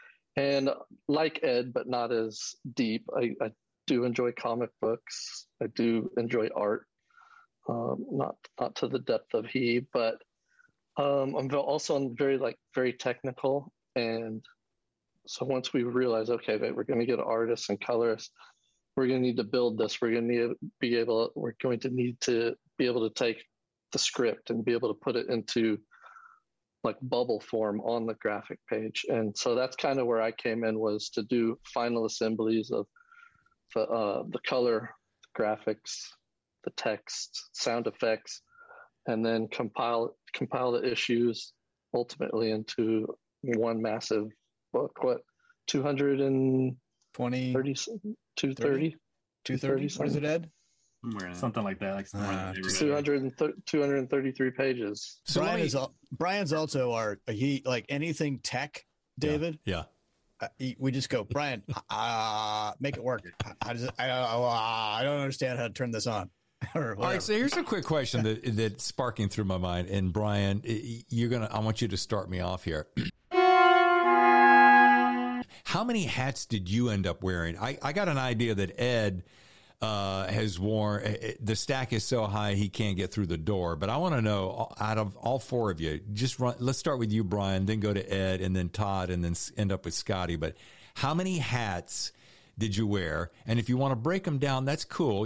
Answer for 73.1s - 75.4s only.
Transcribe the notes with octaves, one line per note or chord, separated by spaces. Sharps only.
F4 F#4
B3 G#5